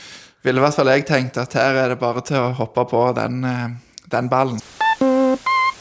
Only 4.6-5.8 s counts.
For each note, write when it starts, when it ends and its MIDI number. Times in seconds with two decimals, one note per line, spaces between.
4.81 4.93 81
5.01 5.34 60
5.46 5.70 84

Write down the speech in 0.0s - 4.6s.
ville i hvert fall jeg tenkt at her er det bare til å hoppe på den, eh, den ballen.